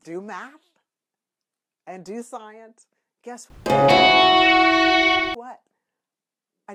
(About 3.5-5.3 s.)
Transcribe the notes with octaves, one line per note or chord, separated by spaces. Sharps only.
G#2 C#3
E4 F#4 F#5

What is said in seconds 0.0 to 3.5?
do math and do science, guess